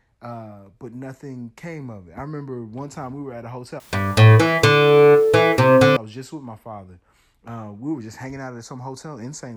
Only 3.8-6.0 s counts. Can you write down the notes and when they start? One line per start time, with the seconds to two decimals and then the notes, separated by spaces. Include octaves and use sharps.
3.93 G2
4.17 A2
4.40 E3
4.63 D3
5.34 E3
5.58 C3
5.81 D3